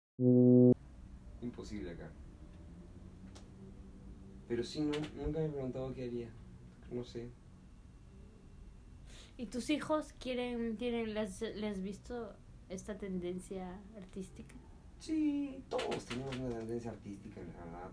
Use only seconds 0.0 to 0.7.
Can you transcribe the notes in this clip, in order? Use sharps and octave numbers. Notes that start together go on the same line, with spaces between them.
B2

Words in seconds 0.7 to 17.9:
Imposible acá. Pero sí, no, nunca me he preguntado qué haría. No sé. ¿Y tus hijos quieren, tienen, les, les visto esta tendencia artística? Sí, todos tenemos una tendencia artística, verdad.